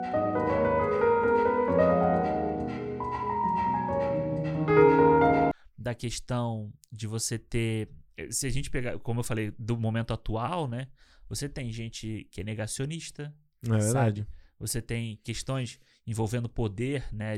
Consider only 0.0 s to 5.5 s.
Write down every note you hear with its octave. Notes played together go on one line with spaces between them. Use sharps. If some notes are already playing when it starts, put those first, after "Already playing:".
Already playing: F#3 B3 F#5
G#2 D#5
D#2 B4
C#5
A#3
B4
G#3 G#4
G#3 A#4
B3 A#4
B3 B4
F2 C#5
D#5
G#3 F5
F#5
D#2
G#3
B2
G#3
G#3 B5
B5
G#3
A#5
F#3 A#5
A#5
B2
G#5
D#2 C#5
D#3
D#3
D#3
G#4
C#3 A#4
D#2 A#4
C#2 F5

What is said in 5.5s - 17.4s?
da questão de você ter. Se a gente pegar, como eu falei, do momento atual, né? Você tem gente que é negacionista, É verdade. você tem questões envolvendo poder, né?